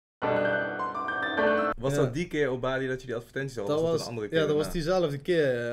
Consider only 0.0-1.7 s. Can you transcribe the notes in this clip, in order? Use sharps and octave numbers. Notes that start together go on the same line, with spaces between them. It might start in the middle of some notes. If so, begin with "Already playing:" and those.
B2 G3 D4 A4 F#6
F#6
G6
F#6
C6
D6
G6
A6
A3 D4 A4 D5 G6
F#6
E6